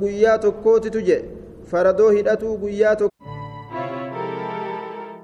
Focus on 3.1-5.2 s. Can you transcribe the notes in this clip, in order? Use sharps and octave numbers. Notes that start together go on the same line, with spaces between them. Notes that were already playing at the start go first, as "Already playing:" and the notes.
A1 D3 B5
C3 E4 F4 C#5
F3 G#3 E4 G4 A4 A#4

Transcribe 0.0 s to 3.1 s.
قيات كوتت جي فردو هدأتو قيات